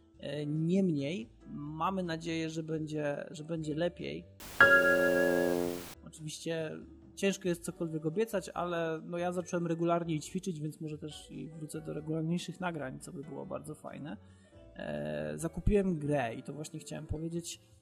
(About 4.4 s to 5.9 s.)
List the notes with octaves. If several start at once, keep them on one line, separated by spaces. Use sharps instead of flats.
F2 C#5 F6 G#6